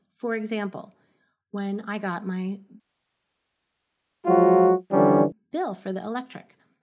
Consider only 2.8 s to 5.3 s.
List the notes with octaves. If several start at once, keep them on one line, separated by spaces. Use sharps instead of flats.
F3 F#3 G#3 F4 F#4
D3 E3 F3 G3 C#4 D4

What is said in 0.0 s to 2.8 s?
For example, when I got my